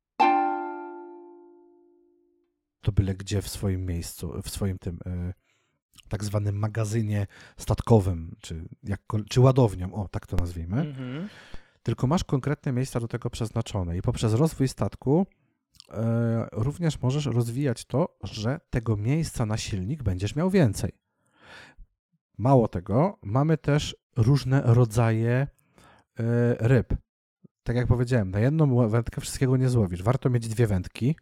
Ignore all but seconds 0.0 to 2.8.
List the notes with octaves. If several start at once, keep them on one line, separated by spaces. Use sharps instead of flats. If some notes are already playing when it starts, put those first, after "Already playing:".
D4 F4 G5 A5